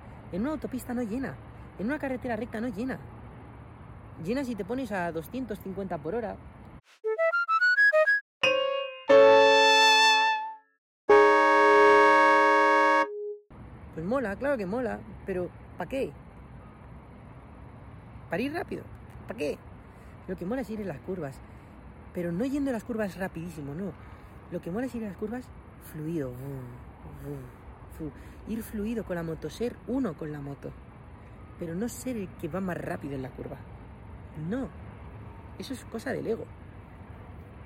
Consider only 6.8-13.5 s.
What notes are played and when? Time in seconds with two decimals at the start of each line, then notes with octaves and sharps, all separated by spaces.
7.05 A4
7.18 E5
7.32 F6
7.48 E6
7.60 F#6
7.77 G#6
7.93 D#5
8.06 G#6
8.43 C5 C#5 D#7 F7
9.09 C#4 A4 C#5 A5
11.10 D#4 G#4 C#5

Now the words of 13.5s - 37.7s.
Pues mola, claro que mola, pero ¿para qué? Para ir rápido. ¿Para qué? Lo que mola es ir en las curvas. Pero no yendo en las curvas rapidísimo, no. Lo que mola es ir en las curvas fluido. Ir fluido con la moto, ser uno con la moto. Pero no ser el que va más rápido en la curva. No. Eso es cosa del ego.